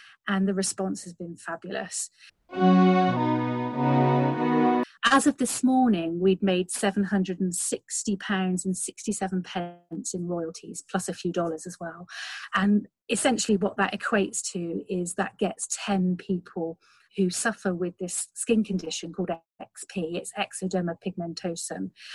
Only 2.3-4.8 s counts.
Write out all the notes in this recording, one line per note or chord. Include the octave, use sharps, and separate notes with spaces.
F#3 C#4 F#4
B2 B3 D#4
C#3 B3 D#4 F#4
D#3 B3 F#4